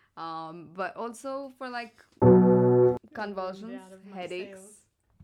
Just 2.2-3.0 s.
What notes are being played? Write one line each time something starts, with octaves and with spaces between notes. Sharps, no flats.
B2 F#3 B3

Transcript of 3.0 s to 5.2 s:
convulsions, out of my headaches, sails.